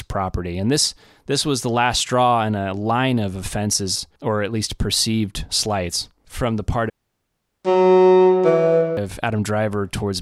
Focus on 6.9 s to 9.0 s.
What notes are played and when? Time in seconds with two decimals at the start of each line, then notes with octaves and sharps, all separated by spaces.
7.66 F#3
8.44 E3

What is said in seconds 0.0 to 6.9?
property and this this was the last straw in a line of offenses or at least perceived slights from the part